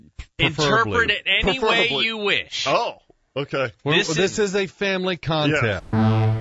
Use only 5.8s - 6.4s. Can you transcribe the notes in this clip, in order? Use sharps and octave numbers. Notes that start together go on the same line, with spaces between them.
A2